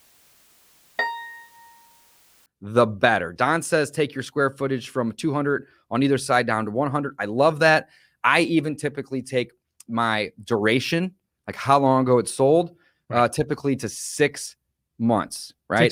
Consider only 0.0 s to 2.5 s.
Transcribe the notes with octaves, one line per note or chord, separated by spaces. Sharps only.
A#5